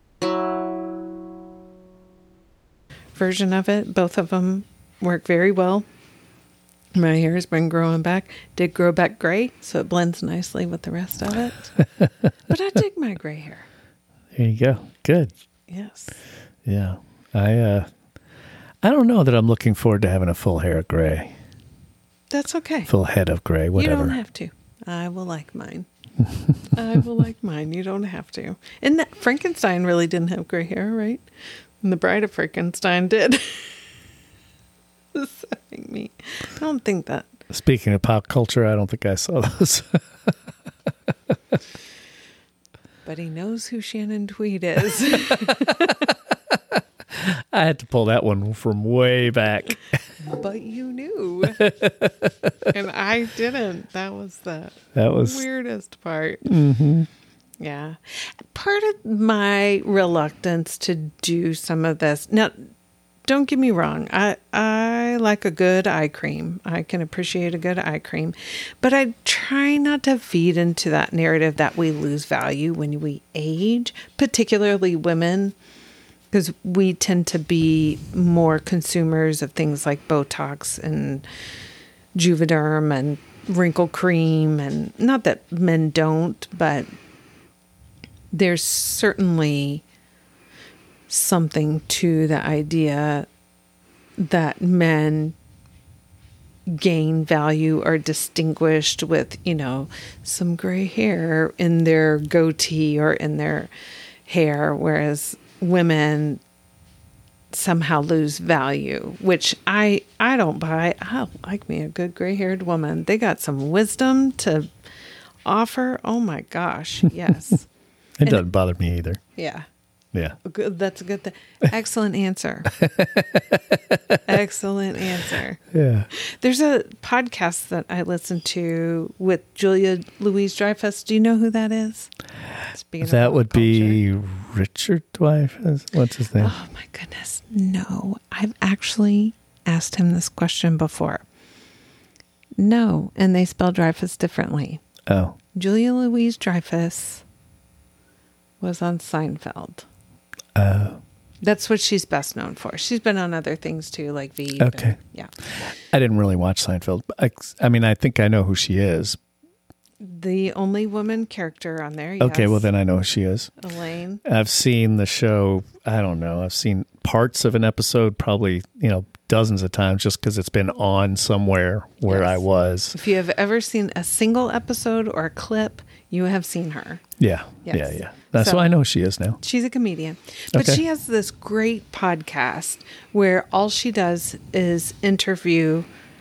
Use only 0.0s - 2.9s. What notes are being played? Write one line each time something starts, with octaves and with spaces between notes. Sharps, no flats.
F#3 E4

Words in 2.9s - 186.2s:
version of it, both of them work very well. My hair has been growing back. Did grow back gray, so it blends nicely with the rest of it. but I dig my gray hair. There you go. Good. Yes. Yeah. I uh I don't know that I'm looking forward to having a full hair of gray, That's okay. full head of gray, whatever. You don't have to. I will like mine. I will like mine. You don't have to. And that Frankenstein really didn't have gray hair, right? And the Bride of Frankenstein did. Me. I don't think that. Speaking of pop culture, I don't think I saw those. But he knows who Shannon Tweed is. I had to pull that one from way back. but you knew. and I didn't. That was the That was weirdest part. Mm-hmm. Yeah. Part of my reluctance to do some of this. Now, don't get me wrong. I I like a good eye cream. I can appreciate a good eye cream, but I try not to feed into that narrative that we lose value when we age, particularly women, because we tend to be more consumers of things like Botox and Juvederm and wrinkle cream, and not that men don't, but there's certainly something to the idea that men gain value or distinguished with, you know, some gray hair in their goatee or in their hair, whereas women somehow lose value, which I I don't buy. I like me a good gray haired woman. They got some wisdom to offer. Oh my gosh, yes. It doesn't bother me either. yeah. Yeah. Good. That's a good thing. Excellent answer. Excellent answer. Yeah. There's a podcast that I listen to with Julia Louise Dreyfus. Do you know who that is? Speaking That would culture. be Richard Dreyfuss. What's his name? Oh my goodness. No, I've actually asked him this question before. No, and they spell Dreyfus differently. Oh. Julia Louise Dreyfus was on Seinfeld. Oh. That's what she's best known for. She's been on other things too, like Veep. Okay. and- yeah. I didn't really watch Seinfeld. I, I mean, I think I know who she is. The only woman character on there. Okay, yes. well then I know who she is. Elaine. I've seen the show. I don't know. I've seen parts of an episode, probably you know dozens of times, just because it's been on somewhere where Yes. I was. If you have ever seen a single episode or a clip, you have seen her. Yeah, Yes. yeah, yeah. That's So- why I know she is now. She's a comedian. But Okay. she has this great podcast where all she does is interview